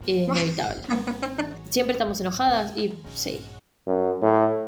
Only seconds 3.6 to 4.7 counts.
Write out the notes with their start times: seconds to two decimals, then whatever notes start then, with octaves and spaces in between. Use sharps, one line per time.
3.87 F#2
4.22 A2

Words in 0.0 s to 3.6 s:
Es inevitable. siempre estamos enojadas y sí.